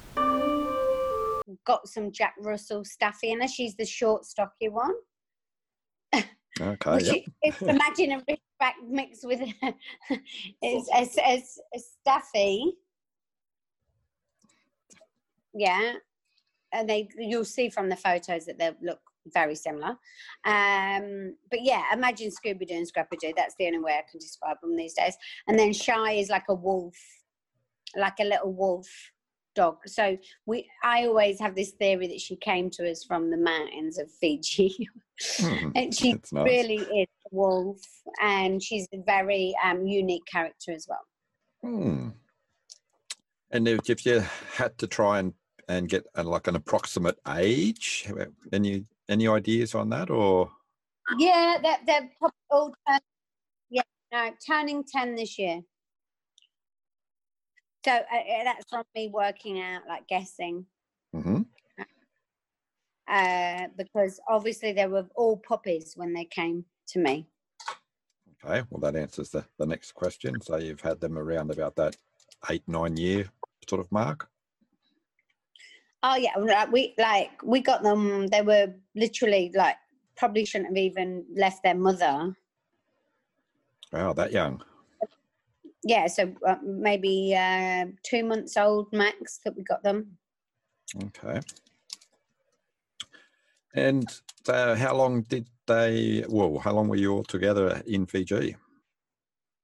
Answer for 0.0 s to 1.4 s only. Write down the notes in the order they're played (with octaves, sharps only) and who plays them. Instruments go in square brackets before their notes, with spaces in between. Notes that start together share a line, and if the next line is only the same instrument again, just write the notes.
[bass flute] C4 [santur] D5
[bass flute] D4
C5
C5
A4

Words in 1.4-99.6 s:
got some Jack Russell staffy in her. She's the short, stocky one. Okay. Which Yep. is- imagine a ridgeback mixed with is as as a staffy. Yeah, and they you'll see from the photos that they look very similar. Um, but yeah, imagine Scooby Doo and Scrappy Doo. That's the only way I can describe them these days. And then Shy is like a wolf, like a little wolf dog. So we, I always have this theory that she came to us from the mountains of Fiji. Hmm. And she nice. really is a wolf, and she's a very um, unique character as well. Hmm. And if, if you had to try and and get uh like an approximate age, any any ideas on that, or Yeah, they're, they're all turn, yeah, no, turning 10 this year. So uh, uh, that's from me working out, like guessing, hmm uh, because obviously they were all puppies when they came to me. okay, well that answers the, the next question. So you've had them around about that eight nine year sort of mark. Oh yeah, we like we got them. They were literally like probably shouldn't have even left their mother. Wow, that young. Yeah, so uh, maybe uh, two months old max that we got them. Okay. And uh, how long did they? Well, how long were you all together in Fiji?